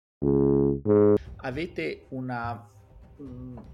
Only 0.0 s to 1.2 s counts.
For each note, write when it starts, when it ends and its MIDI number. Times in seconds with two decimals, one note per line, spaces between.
0.22 0.74 37
0.86 1.15 44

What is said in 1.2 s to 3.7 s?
avete una mm,